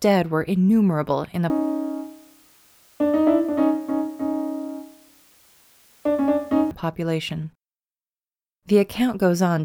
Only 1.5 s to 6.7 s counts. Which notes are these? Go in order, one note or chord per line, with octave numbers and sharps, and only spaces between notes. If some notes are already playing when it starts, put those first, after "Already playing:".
Already playing: C#4 D#4
D4
D#4
D4 E4
D4
C#4 D#4
C#4 D#4
C#4 D#4
D4
C#4
D4
C#4 D#4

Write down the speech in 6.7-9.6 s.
population. The account goes on